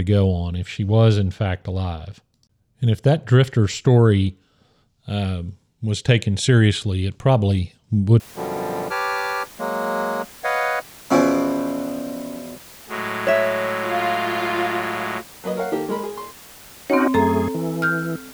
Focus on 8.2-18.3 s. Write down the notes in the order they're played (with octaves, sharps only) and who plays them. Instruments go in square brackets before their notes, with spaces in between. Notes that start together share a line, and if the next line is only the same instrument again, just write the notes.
[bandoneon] F#2 B2 D3 F3 G3
G4 B4 C#5 A5 D6 F6
F#3 G#3 A#3
B4 C#5 D#5 F5 F#5
[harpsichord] E2 B2 F3 [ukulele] C#4
[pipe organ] A2 F#3 G#3
[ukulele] C#5 E5
[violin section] F4
[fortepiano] F#3 A#3 B4 D#5
A#4 C#5 F5 F#5
D#3 A#3 G4 A4 A#4
G#3 A#4 B5
G#4
C6
[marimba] C4 C#5 [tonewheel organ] C#4 D#4 F#4
[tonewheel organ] F#2 A3 G#4 [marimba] A4 A#5
[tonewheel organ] E3
[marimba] F6 G6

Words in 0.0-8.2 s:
to go on if she was in fact alive. And if that drifter story uh, was taken seriously, it probably would